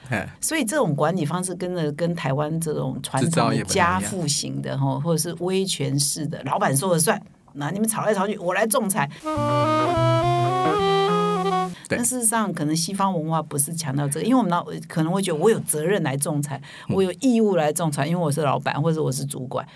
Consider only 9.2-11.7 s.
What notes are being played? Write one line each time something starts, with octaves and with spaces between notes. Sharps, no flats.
D#4
A#2 D4
B2
A#2 D#4
B2
C3 F4
B2 E4
C3 F4
B2
C3
F#4
D#3
G#4
F3 G4
E3
F3 G#4
F#4
G4
F#4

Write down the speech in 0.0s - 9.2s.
哎，所以这种管理方式跟着跟台湾这种传统的家父型的哈，或者是威权式的，老板说了算。那你们吵来吵去，我来仲裁。